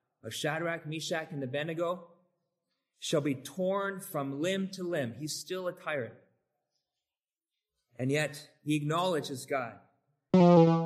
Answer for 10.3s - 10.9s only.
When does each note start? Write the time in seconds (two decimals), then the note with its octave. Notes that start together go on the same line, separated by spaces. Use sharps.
10.34 F#3
10.40 F3
10.57 E3
10.67 E3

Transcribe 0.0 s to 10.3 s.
of Shadrach, Meshach, and Abednego shall be torn from limb to limb. He's still a tyrant. And yet he acknowledges God.